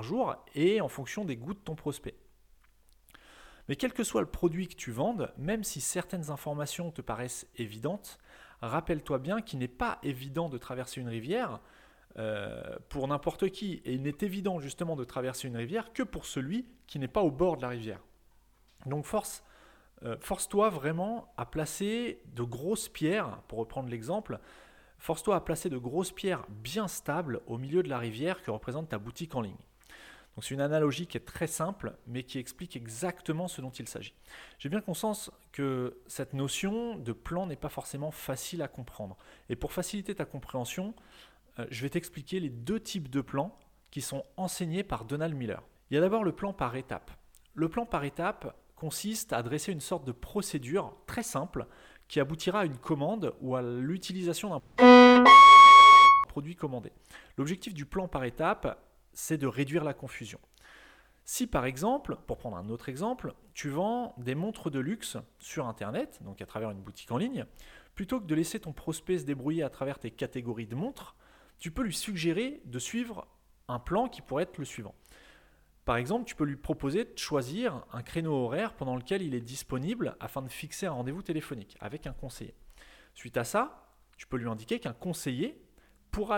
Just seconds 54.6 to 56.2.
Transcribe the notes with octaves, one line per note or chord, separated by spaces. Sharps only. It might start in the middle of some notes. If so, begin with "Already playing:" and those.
B3
C#6